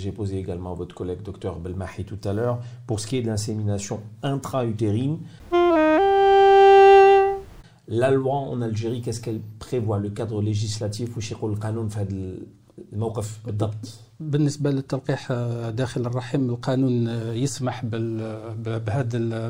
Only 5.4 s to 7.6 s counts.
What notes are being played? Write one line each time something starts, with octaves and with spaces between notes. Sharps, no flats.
F4
E4
D#4
G4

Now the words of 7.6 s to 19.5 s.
la loi en Algérie, qu'est-ce qu'elle prévoit? Le cadre législatif ou Shirul Qanoun fait le بالنسبه للتلقيح داخل الرحم القانون يسمح بهذا